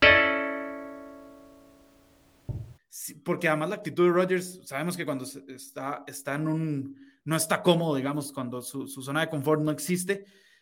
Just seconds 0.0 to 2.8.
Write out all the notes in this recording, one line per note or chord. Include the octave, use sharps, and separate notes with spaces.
C#4 E4 A4 D5 D#5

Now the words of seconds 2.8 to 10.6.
porque además la actitud de Rodgers, sabemos que cuando está, está en un, no está cómodo, digamos, cuando su, su zona de confort no existe,